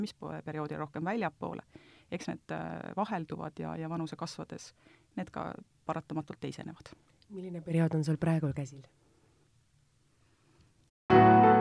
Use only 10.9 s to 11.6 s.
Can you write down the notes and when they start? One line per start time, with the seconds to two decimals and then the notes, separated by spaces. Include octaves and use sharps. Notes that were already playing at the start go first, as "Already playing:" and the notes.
11.10 A2 F#3 B3 F#4
11.43 A4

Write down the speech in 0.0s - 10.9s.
mis perioodil rohkem väljapoole, eks need äh, vahelduvad ja, ja vanuse kasvades need ka paratamatult teisenevad. milline periood on sul praegu käsil?